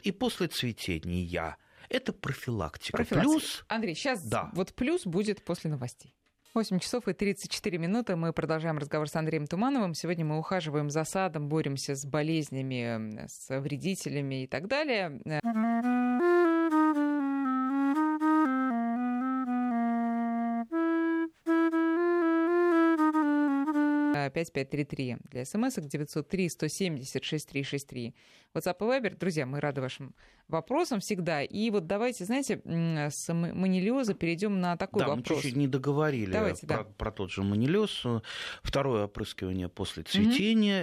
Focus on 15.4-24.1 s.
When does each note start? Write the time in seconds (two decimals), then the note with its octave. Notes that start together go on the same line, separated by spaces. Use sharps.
15.44 A#3
15.54 A3
15.63 A#3
15.82 B3
16.20 F4
16.45 E4
16.70 D#4
16.94 D4
17.20 C#4
17.45 C4
17.70 C#4
17.95 D#4
18.20 D#4
18.45 C4
18.70 A#3
18.96 B3
19.21 C4
19.46 B3
19.71 A#3
20.71 E4
21.47 E4
21.72 E4
21.97 F4
22.22 E4
22.47 F4
22.72 E4
22.97 D#4
23.13 D#4
23.22 D4
23.48 C#4
23.66 D#4
23.73 D4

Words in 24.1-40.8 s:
5533 для смс 903 170 6363. WhatsApp и Viber. Друзья, мы рады вашим вопросам всегда. И вот давайте, знаете, с манилиоза перейдем на такой да, вопрос. мы чуть-чуть не договорили давайте, про, да. про тот же манилиоз. Второе опрыскивание после цветения.